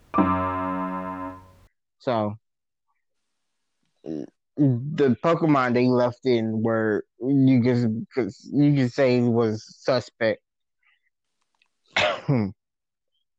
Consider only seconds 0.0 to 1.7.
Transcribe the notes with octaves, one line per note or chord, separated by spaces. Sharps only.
F#2 D6